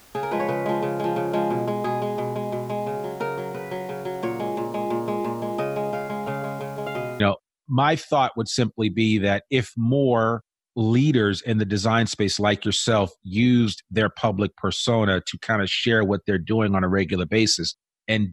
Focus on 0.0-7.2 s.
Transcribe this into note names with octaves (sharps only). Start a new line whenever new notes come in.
C#3 G#4
A#4
F3 G#3 B4
C#5
C#3 B4
F3 G#3
C#3
F3 G#3
C#3
F3 G#3
B2
G#3
B2 G#4
G#3
B2
G#3
B2
G#3
C#3
F#3
C#3 A#4
F#3
C#3 B4
F#3
C#3
F#3
A#2 C#5
G#3
A#2
G#3
A#2
G#3
A#2
G#3
C#3 D#5
G#3
C#3 F5
G#3
C#3 F5
G#3
C#3
G#3
F5
B2 D#5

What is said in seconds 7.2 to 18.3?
know, my thought would simply be that if more leaders in the design space like yourself used their public persona to kind of share what they're doing on a regular basis and